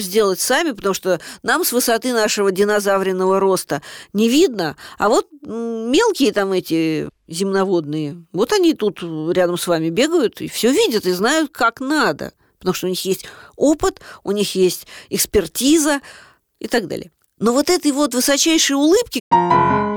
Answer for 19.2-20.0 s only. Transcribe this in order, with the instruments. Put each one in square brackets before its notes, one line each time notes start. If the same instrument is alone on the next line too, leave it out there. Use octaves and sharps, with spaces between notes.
[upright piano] F3 A#5
F#1 B5
G#3